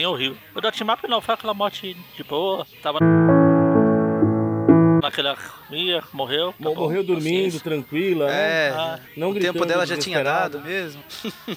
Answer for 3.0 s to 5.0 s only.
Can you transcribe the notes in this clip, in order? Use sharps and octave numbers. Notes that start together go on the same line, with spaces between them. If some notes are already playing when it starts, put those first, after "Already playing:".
Already playing: A2 E3
C#4
A3
A2
E3